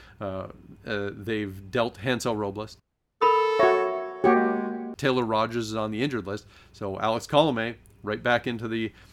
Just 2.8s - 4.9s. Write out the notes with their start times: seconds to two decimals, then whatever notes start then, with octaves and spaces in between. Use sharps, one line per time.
3.21 A4 A#4 B5 D#6
3.59 F#4 C#5 E5
4.24 A#3 F#4 G4 C#5
4.36 G#3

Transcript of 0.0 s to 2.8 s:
uh, uh, they've dealt Hansel Robles.